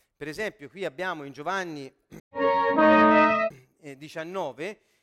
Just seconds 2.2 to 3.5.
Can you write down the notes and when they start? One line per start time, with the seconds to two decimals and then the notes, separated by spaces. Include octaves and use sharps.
2.36 C#4 A#4 C#5
2.77 A3 D#4 C#5 D#5
3.09 D#5 E5